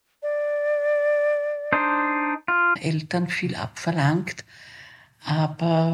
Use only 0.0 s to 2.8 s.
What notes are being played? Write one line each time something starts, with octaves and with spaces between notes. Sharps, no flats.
D5
D4 D#4 C5
F4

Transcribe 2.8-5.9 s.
Eltern viel abverlangt. Aber